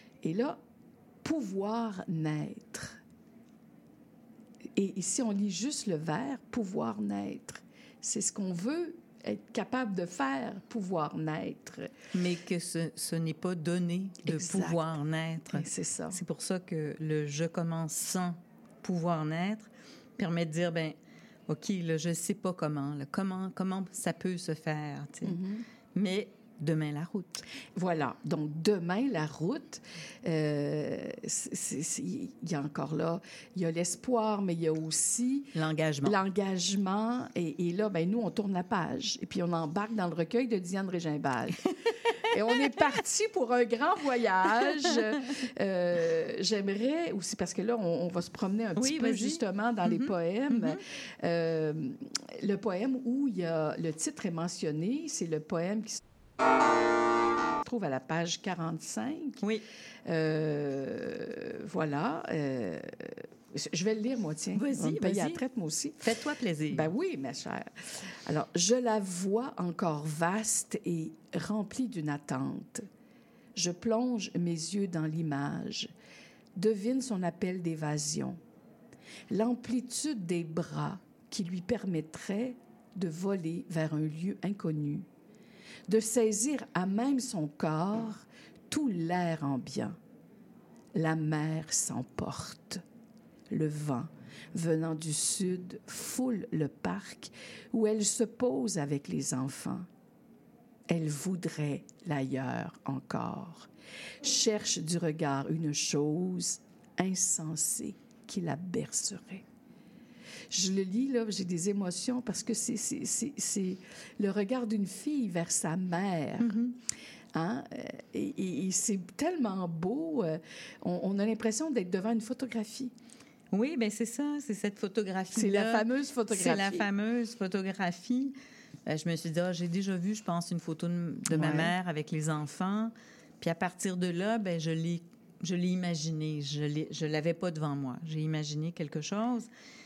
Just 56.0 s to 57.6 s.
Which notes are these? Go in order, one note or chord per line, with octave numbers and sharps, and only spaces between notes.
C3 D#3 A3 A#4
A#2 D4
E2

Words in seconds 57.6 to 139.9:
trouve à la page page 45. Oui. Euh, voilà. euh, je vais le lire, moi, tiens. Vas-y, On me payer vas-y. la traite, moi aussi. Fais-toi plaisir. Ben oui, ma chère. Alors, je la vois encore vaste et remplie d'une attente. Je plonge mes yeux dans l'image, devine son appel d'évasion, l'amplitude des bras qui lui permettrait de voler vers un lieu inconnu, de saisir à même son corps tout l'air ambiant. La mer s'emporte. Le vent, venant du sud, foule le parc où elle se pose avec les enfants. Elle voudrait l'ailleurs encore, cherche du regard une chose insensée qui la bercerait. Je le lis, là, j'ai des émotions parce que c'est- c'est c'est- c'est le regard d'une fille vers sa mère. Hein? Euh, Et, et- et c'est tellement beau. euh, On, on a l'impression d'être devant une photographie. Oui, bien c'est ça, c'est cette photographie. C'est la fameuse photographie. C'est la fameuse photographie. Euh, je me suis dit, ah, j'ai déjà vu, je pense, une photo de, de ma mère avec les enfants. Puis à partir de là, ben, je l'ai, je l'ai imaginé. Je l'ai, je l'avais pas devant moi. J'ai imaginé quelque chose.